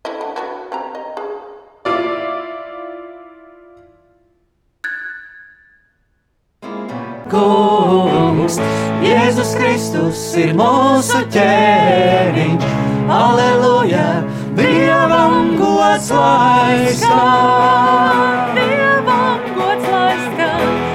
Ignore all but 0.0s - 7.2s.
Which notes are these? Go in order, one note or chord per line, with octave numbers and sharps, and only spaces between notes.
A3 E4 D#5
D3
F#3 B3 F#4
C4 G4 A#5
D#5
G#4
E4 F4 D5
F#6 G#6 A6
G#3 A#3 C4 E4 F4 G#4
A#2 C#3 G3 B3